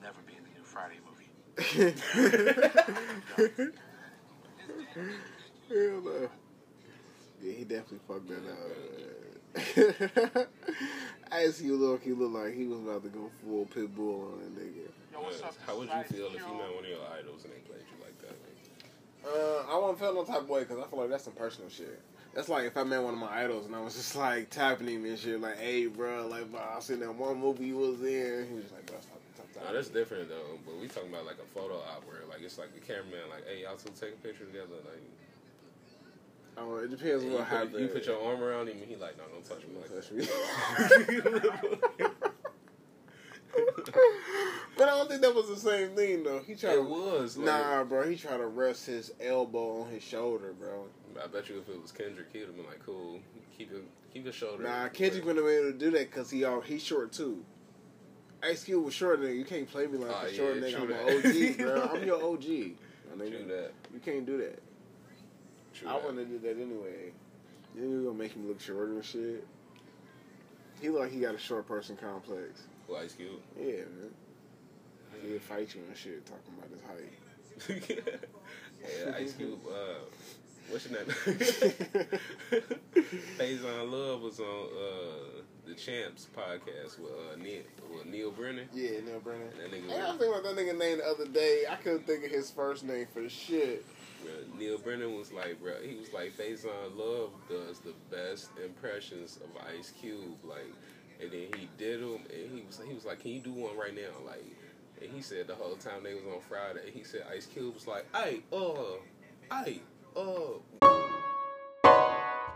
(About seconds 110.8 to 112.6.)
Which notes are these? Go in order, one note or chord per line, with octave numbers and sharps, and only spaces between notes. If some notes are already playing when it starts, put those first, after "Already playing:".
C#5 C#6
B4 C#5 D#5 F#5 A5 C6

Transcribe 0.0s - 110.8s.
never be in the new Friday movie. Hell no. Yeah, he definitely fucked that up. I see you look, he looked like he was about to go full pit bull on that nigga. Yo, what's up? How would you feel if you met one of your idols and they played you like that? Uh, I wouldn't feel no type of way because I feel like that's some personal shit. That's like if I met one of my idols and I was just like tapping him and shit, like, "Hey, bro, like, bro, I seen that one movie you was in." He was just like, "Bro, stop, stop, stop." No, that's different though. But we talking about like a photo op where like it's like the cameraman like, hey, y'all two take a picture together. Like Oh, it depends on put, you put your arm around him and he like, no, don't touch me like Touch me. but I don't think that was the same thing though. He tried it to was. Like, Nah, bro, he tried to rest his elbow on his shoulder, bro. I bet you if it was Kendrick, he'd have been like, cool, keep it, keep your shoulder. Nah, Kendrick wouldn't have been able to do that because he all he's short too. Ice Cube was short nigga. You can't play me like Oh, a short yeah, nigga. I'm an OG, bro. I'm your OG. nigga. You can't do that. True I wouldn't have did that anyway. Then you're gonna make him look shorter and shit. He look like he got a short person complex. Who, Ice Cube. Yeah, man. He'll fight you and shit talking about his height. yeah, Ice Cube. Uh, what's your name? Faizon Love was on uh, the Champs podcast with uh, Neal, with Neal Brennan. Yeah, Neal Brennan. And that nigga Hey, I was- was thinking about that nigga name the other day. I couldn't think of his first name for the shit. Bruh, Neal Brennan was like, bro, he was like, Faizon Love does the best impressions of Ice Cube, like, and then he did them, and he was, he was like, can you do one right now, like, and he said the whole time they was on Friday, he said Ice Cube was like, hey, uh, hey, uh,